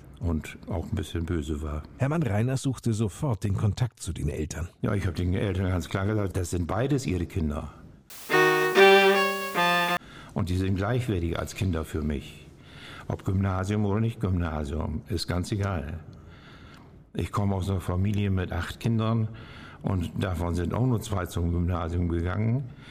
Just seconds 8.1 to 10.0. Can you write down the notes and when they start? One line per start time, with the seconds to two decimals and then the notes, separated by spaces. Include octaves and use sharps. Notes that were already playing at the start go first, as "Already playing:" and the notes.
8.29 D#3 F#4
8.75 G3 G4
9.16 C#5
9.54 F3 A5